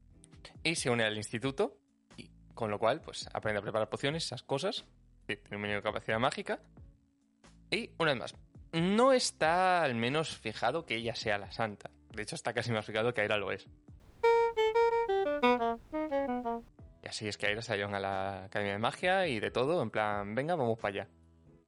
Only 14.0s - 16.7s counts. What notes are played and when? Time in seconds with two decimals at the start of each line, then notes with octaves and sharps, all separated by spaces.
14.23 A#4
14.57 A4
14.75 A#4
14.91 A#4
15.08 G4
15.25 D4
15.43 B3
15.60 A#3
15.93 D#4
16.11 C#4
16.27 B3
16.45 A#3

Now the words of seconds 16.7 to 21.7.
Y así es que Aira se la llevan a la Academia de Magia y de todo, en plan, venga, vamos para allá.